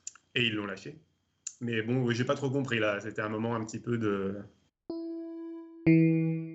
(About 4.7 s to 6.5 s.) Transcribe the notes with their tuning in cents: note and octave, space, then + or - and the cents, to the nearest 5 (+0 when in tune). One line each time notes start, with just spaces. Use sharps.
E4 +10
E3 -25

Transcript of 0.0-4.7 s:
Et ils l'ont lâché. Mais bon, j'ai pas trop compris là. C'était un moment un petit peu de,